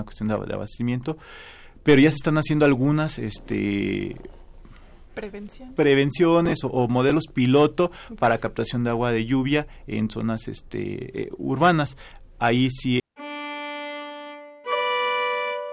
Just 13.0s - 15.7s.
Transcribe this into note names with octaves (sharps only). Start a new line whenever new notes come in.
D4
B4 D5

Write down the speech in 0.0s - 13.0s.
cuestión de, de abastecimiento, pero ya se están haciendo algunas este, Prevención. prevenciones o, o modelos piloto para captación de agua de lluvia en zonas este, eh, urbanas. Ahí sí,